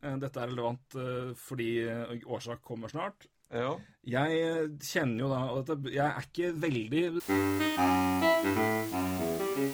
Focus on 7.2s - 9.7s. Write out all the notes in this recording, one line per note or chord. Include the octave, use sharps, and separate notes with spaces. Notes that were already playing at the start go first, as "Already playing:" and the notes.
G2
D#4
F#2
E4
G2
A2
F#2
E2
G3
C#3